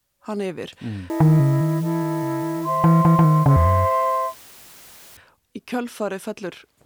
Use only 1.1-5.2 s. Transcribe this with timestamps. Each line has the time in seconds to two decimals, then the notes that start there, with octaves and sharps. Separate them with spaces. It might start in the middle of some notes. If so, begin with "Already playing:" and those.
Already playing: E4 A4 D#5
1.20 D#3
1.40 C#3
1.61 D#3
1.81 E3 E4 A4 D#5
2.02 D#3
2.23 C#3
2.42 D#3
2.56 E3
2.63 D#3 C5 E5 C6
2.84 E3
3.05 E3
3.19 E3
3.24 D#3
3.45 C#3 C5 E5 C6
3.56 E2
3.66 F#2